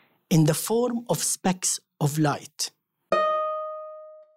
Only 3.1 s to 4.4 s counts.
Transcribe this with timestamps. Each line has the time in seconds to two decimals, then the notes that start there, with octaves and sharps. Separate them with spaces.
3.12 D#5